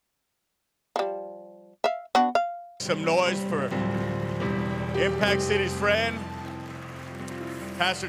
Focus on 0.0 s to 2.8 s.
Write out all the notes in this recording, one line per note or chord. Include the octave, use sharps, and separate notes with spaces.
F3 G3
E5 F5
B3 D4 F#4
F5